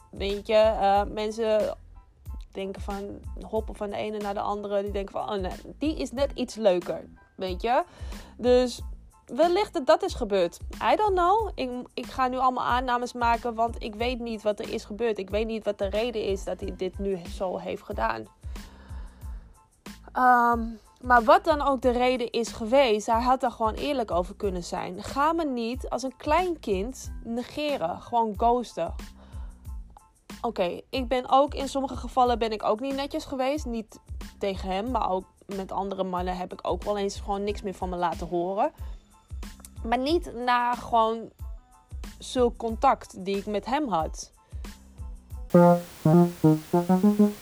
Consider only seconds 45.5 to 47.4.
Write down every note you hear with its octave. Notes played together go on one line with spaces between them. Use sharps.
F3
D#3
F3
D#3
F3
F#3
G#3
G#3